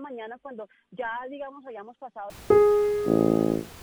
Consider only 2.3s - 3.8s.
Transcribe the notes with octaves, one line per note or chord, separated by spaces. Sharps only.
G#4
A1